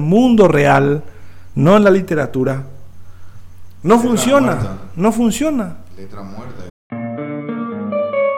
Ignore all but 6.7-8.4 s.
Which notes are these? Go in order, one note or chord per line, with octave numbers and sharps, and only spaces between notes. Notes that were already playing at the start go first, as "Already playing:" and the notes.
A#2
D3
A#3
G#2
D5
C#5